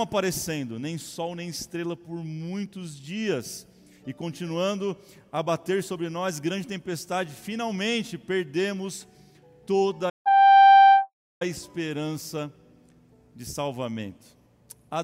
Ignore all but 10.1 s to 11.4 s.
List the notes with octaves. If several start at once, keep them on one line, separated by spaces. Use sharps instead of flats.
G5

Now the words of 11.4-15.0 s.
a esperança de salvamento. A